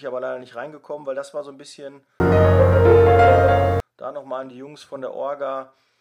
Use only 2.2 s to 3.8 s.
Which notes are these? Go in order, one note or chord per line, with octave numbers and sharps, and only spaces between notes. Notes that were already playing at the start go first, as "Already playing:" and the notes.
Already playing: F#1 F#2 F3 F#4 A#4
D#5
C#5
C5
A#4
F4 A4
C#5 F5
F5
C5 D#5
C#5 F5